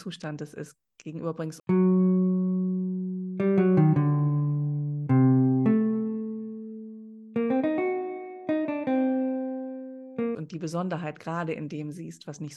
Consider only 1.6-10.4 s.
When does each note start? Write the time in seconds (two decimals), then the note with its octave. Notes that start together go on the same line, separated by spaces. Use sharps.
1.69 F#3
3.40 G3
3.58 F#3
3.77 D#3
3.96 D3
5.09 C3
5.66 A3
7.36 A#3
7.50 C4
7.64 D#4
7.78 F#4
8.49 D#4
8.68 D4
8.87 C4
10.19 A#3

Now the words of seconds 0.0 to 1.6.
Zustand es ist, gegenüberbringst